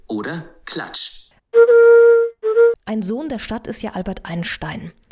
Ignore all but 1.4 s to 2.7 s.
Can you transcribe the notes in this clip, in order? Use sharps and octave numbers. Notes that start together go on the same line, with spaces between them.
A#4
B4
A#4
A4
A#4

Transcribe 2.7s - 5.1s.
Ein Sohn der Stadt ist ja Albert Einstein.